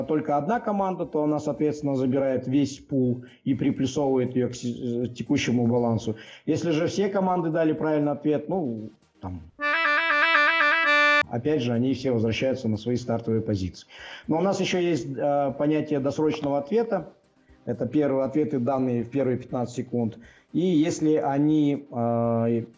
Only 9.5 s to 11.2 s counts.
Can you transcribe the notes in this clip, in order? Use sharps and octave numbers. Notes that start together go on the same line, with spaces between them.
D4
E4
D4
E4
D4
E4
D4
E4
D4
E4
D4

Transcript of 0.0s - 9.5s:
э, только одна команда, то она, соответственно, забирает весь пул и приплюсовывает ее к э, текущему балансу. Если же все команды дали правильный ответ, ну, там,